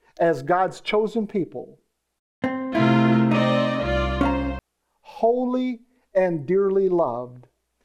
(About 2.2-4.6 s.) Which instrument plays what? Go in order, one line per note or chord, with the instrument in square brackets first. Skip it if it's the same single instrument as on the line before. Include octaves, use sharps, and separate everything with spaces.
[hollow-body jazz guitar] C4
[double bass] C3 A3 [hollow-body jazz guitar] E4 [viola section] F4 A#4
[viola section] C4 D5 D#5 [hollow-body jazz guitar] D#4
[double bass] C2 [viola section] F4 D5
[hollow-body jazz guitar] C#4 F5 A#5 [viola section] C5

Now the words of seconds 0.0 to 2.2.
as God's chosen people,